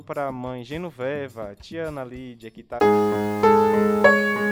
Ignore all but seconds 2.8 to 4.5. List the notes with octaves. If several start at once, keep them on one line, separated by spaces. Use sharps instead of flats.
G#2 G#4
G#2
G#3 A4
G#3
G#3 C#5
G#3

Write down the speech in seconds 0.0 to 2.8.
para a mãe Genoveva, tia Ana Lídia, que tá